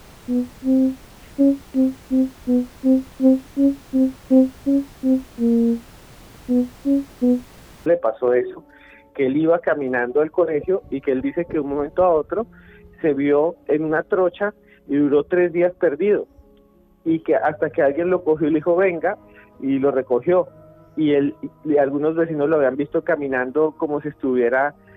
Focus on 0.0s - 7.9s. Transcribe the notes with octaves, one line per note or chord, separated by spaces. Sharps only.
B3
C4
C#4
C4
C4
B3
C4
C4
C#4
C4
C4
C#4
C4
A#3
B3
C#4
B3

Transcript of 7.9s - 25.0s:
le pasó eso, que él iba caminando al colegio y que él dice que de un momento a otro se vio en una trocha y duró tres días perdido y que hasta que alguien lo cogió y le dijo venga y lo recogió y él y algunos vecinos lo habían visto caminando como si estuviera